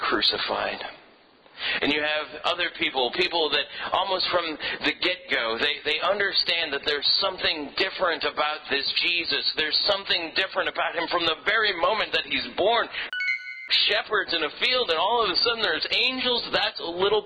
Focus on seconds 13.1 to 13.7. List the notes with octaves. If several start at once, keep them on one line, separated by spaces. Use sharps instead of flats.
F#6
C#7
C7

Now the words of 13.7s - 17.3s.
Shepherds in a field and all of a sudden there's angels. That's a little